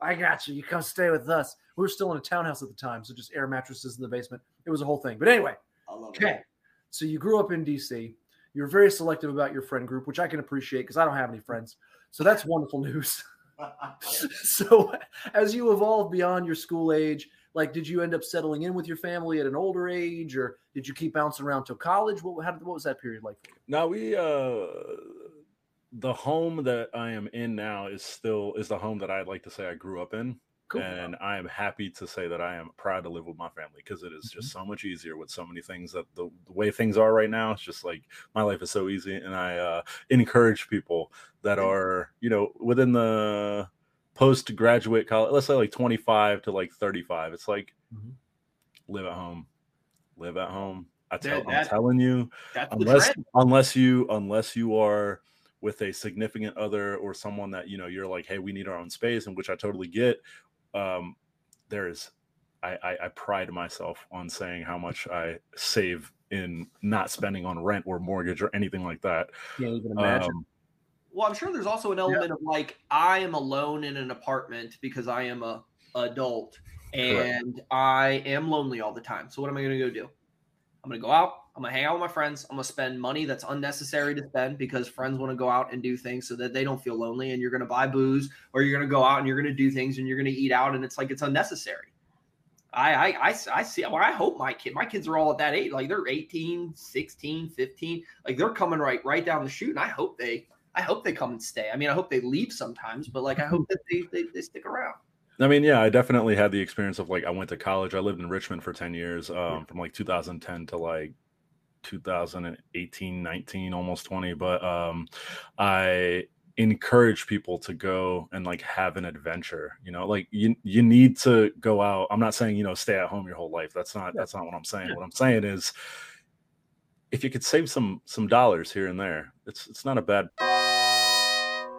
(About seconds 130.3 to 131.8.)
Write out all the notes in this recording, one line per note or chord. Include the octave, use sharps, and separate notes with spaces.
B3 F#4 C5 D#5